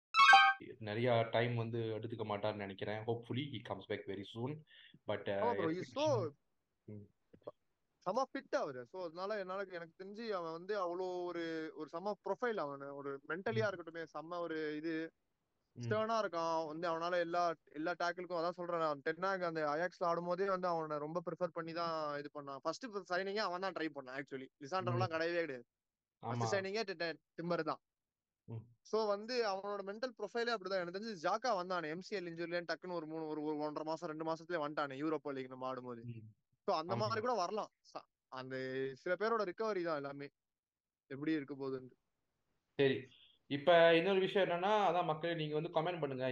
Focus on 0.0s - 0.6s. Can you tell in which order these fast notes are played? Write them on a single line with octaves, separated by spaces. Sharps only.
E6 C#6 D#6 G6 G5